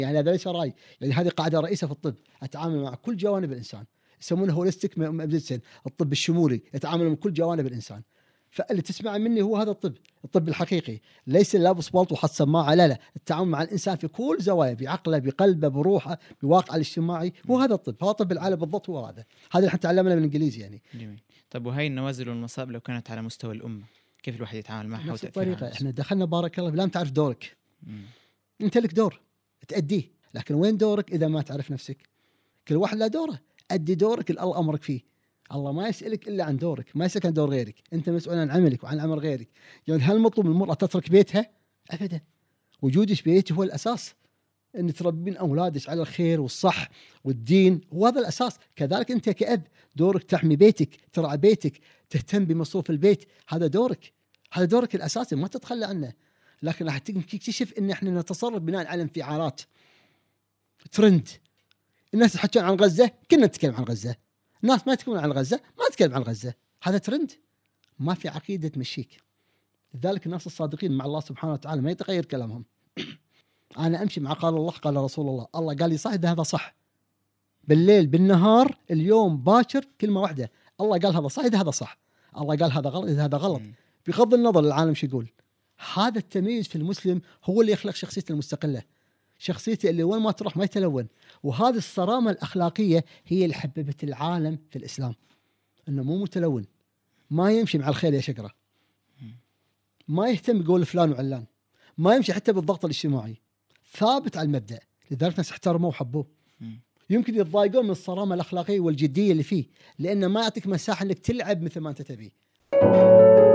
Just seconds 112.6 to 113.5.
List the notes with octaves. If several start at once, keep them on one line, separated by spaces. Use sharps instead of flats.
C#5
A2 F#3 A3 C#4 B4
C#5
A4
G#4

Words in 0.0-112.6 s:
يعني هذا ليس رأي يعني هذه قاعدة رئيسة في الطب أتعامل مع كل جوانب الإنسان. يسمونه holistic medicine الطب الشمولي يتعامل مع كل جوانب الإنسان. فاللي تسمع مني هو هذا الطب الطب الحقيقي. ليس لابس بالطو وحاط سماعة لا لا. التعامل مع الإنسان في كل زوايا بعقله بقلبه بروحه بواقعه الاجتماعي هو هذا الطب. هذا طب العالم بالضبط هو هذا. هذا اللي إحنا تعلمنا بالانجليزي يعني. جميل. طب وهي النوازل والمصائب لو كانت على مستوى الأمة؟ كيف الواحد يتعامل معها نفس الطريقة؟ إحنا دخلنا بارك الله لازم تعرف دورك. مم. أنت لك دور. تأديه. لكن وين دورك إذا ما تعرف نفسك؟ كل واحد له دوره. أدي دورك اللي الله أمرك فيه. الله ما يسألك إلا عن دورك. ما يسألك عن دور غيرك. أنت مسؤول عن عملك وعن عمل غيرك. يعني هل مطلوب من المرأة تترك بيتها؟ ابدا. وجودك في بيتك هو الأساس. إن تربين أولادك على الخير والصح والدين وهذا الأساس. كذلك أنت كأب دورك تحمي بيتك ترعى بيتك تهتم بمصروف البيت هذا دورك. هذا دورك الأساسي ما تتخلى عنه. لكن راح تكتشف إن إحنا نتصرف بناء على انفعالات. ترند. الناس يحكون عن غزة كلنا نتكلم عن غزة. الناس ما يتكلمون عن غزة ما نتكلم عن غزة. هذا ترند. ما في عقيدة تمشيك لذلك الناس الصادقين مع الله سبحانه وتعالى ما يتغير كلامهم. أنا أمشي مع قال الله قال رسول الله. الله قال لي صح ده هذا صح. بالليل بالنهار اليوم باكر كلمة واحدة. الله قال هذا صح هذا صح. الله قال هذا غلط هذا غلط. بغض النظر العالم شو يقول. هذا التمييز في المسلم هو اللي يخلق شخصيته المستقلة. شخصيته اللي وين ما تروح ما يتلون. وهذه الصرامة الأخلاقية هي اللي حببت العالم في الإسلام. إنه مو متلون. ما يمشي مع الخيل يا شقرة. ما يهتم بقول فلان وعلان. ما يمشي حتى بالضغط الاجتماعي. ثابت على المبدأ لذلك الناس احترموه وحبوه. يمكن يتضايقون من الصرامة الأخلاقية والجدية اللي فيه لأنه ما يعطيك مساحة إنك تلعب مثل ما أنت تبي.